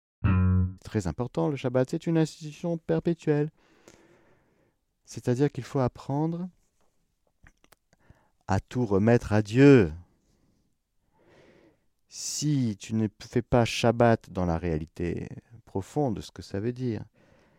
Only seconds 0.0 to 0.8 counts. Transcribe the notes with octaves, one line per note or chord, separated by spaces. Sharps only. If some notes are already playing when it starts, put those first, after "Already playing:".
F#2